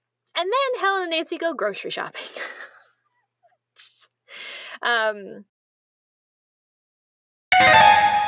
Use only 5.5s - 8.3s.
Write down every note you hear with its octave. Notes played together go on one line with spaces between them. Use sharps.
F#5
C5
D#5
A5
G#5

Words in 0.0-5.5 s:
and then Helen and Nancy go grocery shopping. um,